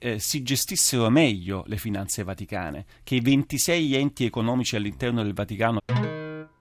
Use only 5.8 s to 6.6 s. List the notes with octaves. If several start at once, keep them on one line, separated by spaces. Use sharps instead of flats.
B2
G#3
D#3